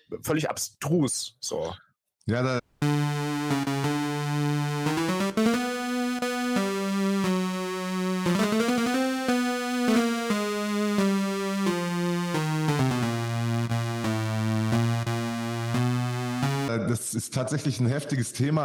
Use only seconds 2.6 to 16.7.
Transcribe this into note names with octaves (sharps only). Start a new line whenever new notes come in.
D3
C#3
C#3
D3
D#3
E3
F#3
G3
A3
A#3
B3
B3
G3
F#3
F3
G3
A3
G#3
A3
A#3
B3
A#3
B3
C4
B3
A3
A#3
G#3
G3
F3
D#3
D3
C3
B2
A#2
A#2
A2
A#2
A#2
B2
C#3